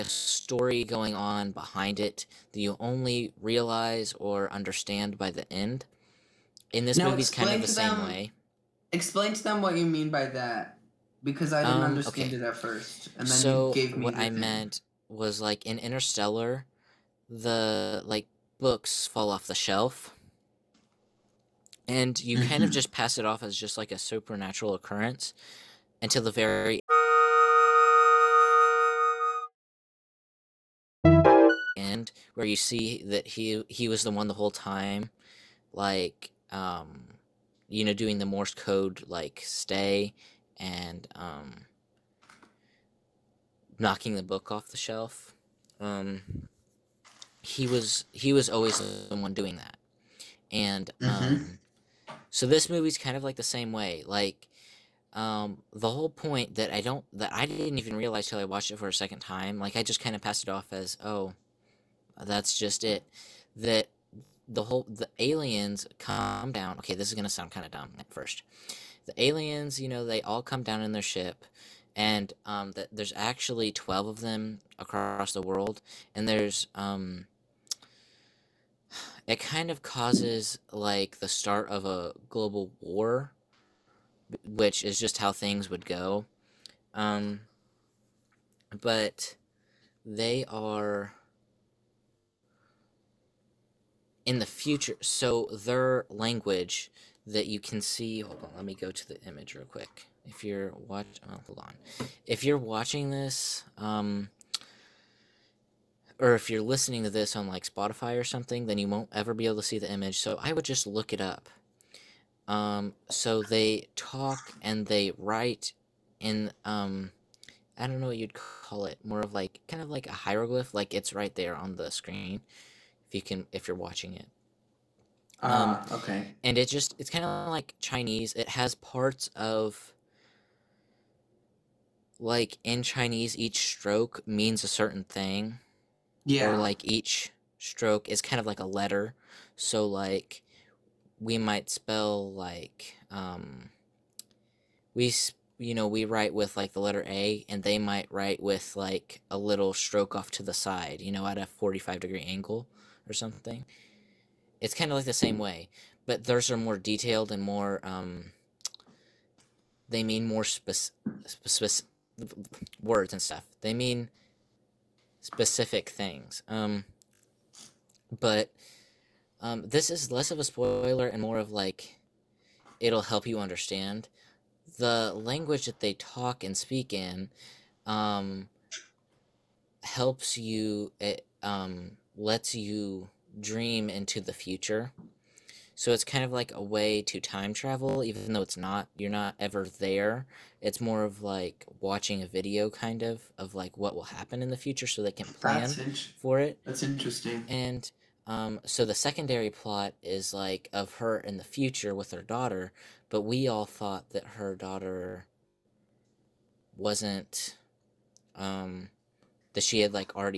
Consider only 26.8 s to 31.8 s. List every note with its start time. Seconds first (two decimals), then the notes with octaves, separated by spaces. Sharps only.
26.90 A#4 F#5 D#6
31.04 F2 D#3 E4 E5
31.24 E4 G4 A#4 C5 D5 G#5
31.49 F#6